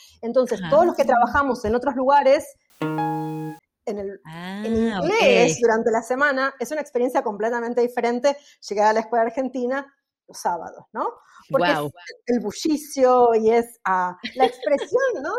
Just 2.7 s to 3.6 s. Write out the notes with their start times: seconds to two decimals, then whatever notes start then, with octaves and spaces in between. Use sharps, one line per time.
2.82 D#3
2.98 G#5